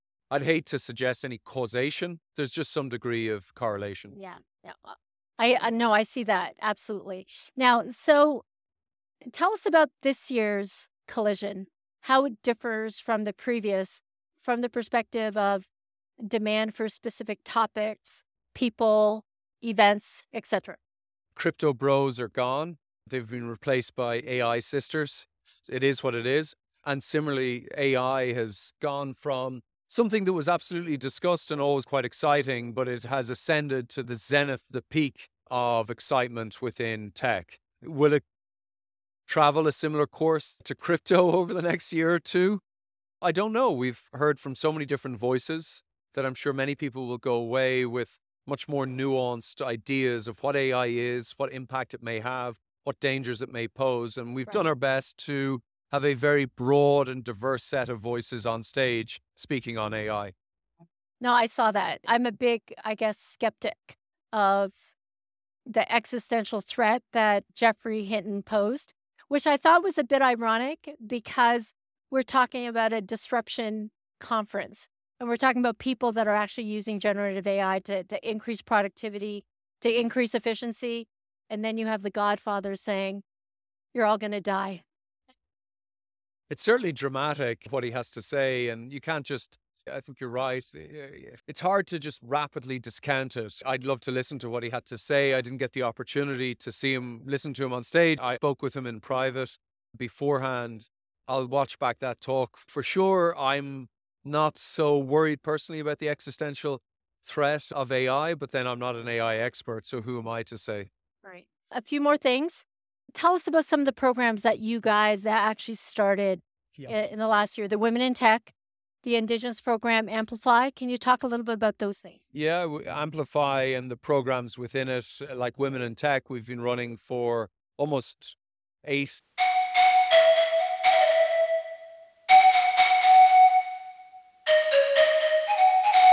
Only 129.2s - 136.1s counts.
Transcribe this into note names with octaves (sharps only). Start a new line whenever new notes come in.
F#5
F#5
E5
E5
F#5
F#5
E5
D#5
E5
F#5
F#5
F#5
F#5
D#5
C#5
D#5
D#5
G#5
F#5
G#5
F#5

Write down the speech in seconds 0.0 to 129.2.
I'd hate to suggest any causation. There's just some degree of correlation. Yeah. Yeah. Uh, I, uh, I know I see that. Absolutely. Now, so tell us about this year's collision, how it differs from the previous, from the perspective of demand for specific topics, people, events, etc. Crypto bros are gone. They've been replaced by AI sisters. It is what it is. And similarly, AI has gone from something that was absolutely discussed and always quite exciting, but it has ascended to the zenith, the peak of excitement within tech. Will it travel a similar course to crypto over the next year or two? I don't know. We've heard from so many different voices that I'm sure many people will go away with much more nuanced ideas of what AI is, what impact it may have, what dangers it may pose. And we've right. done our best to have a very broad and diverse set of voices on stage speaking on AI. No, I saw that. I'm a big, I guess, skeptic of the existential threat that Geoffrey Hinton posed, which I thought was a bit ironic because we're talking about a disruption conference and we're talking about people that are actually using generative AI to, to increase productivity, to increase efficiency. And then you have the Godfather saying, You're all going to die. It's certainly dramatic what he has to say. And you can't just, I think you're right. It's hard to just rapidly discount it. I'd love to listen to what he had to say. I didn't get the opportunity to see him, listen to him on stage. I spoke with him in private beforehand. I'll watch back that talk. For sure, I'm not so worried personally about the existential threat of AI, but then I'm not an AI expert. So who am I to say? Right. A few more things. Tell us about some of the programs that you guys that actually started yeah. in the last year. The Women in Tech, the Indigenous program Amplify. Can you talk a little bit about those things? Yeah, Amplify and the programs within it, like Women in Tech, we've been running for almost eight